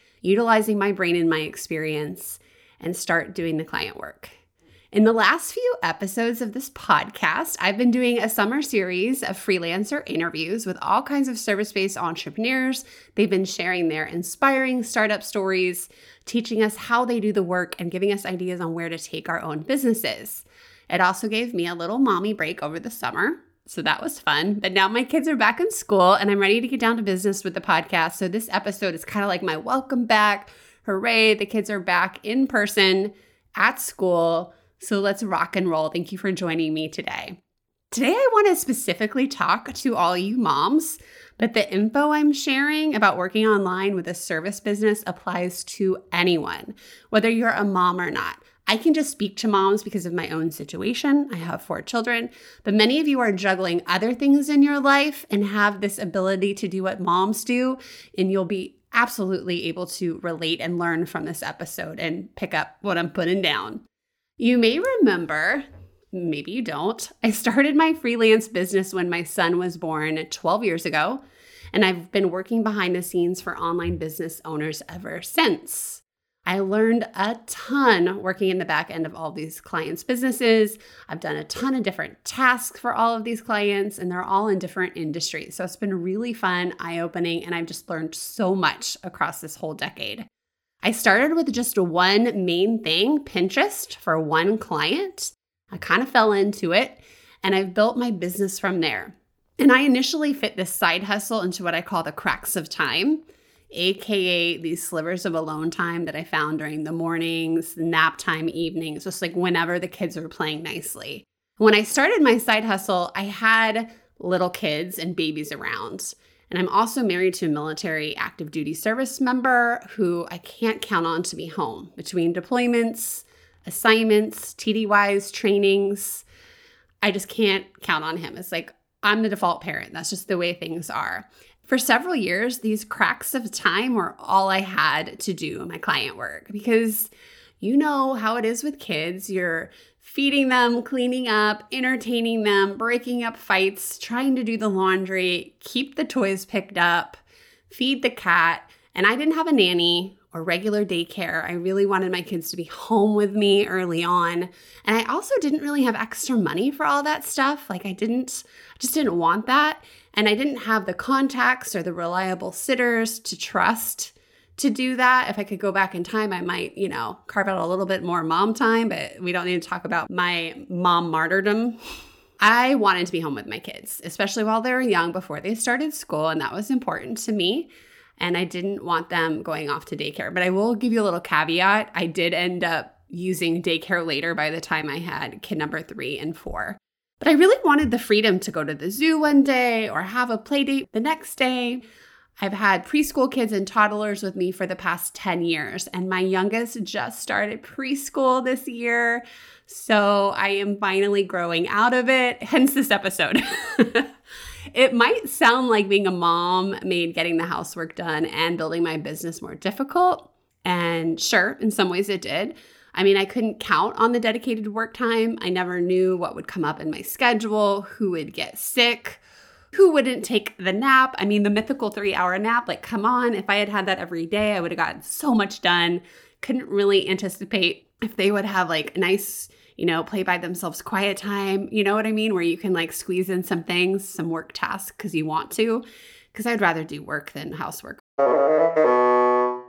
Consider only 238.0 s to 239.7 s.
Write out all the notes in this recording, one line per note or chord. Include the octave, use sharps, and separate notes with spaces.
C#3
B2
D#3
C#3
D#3
E3
D#3
B2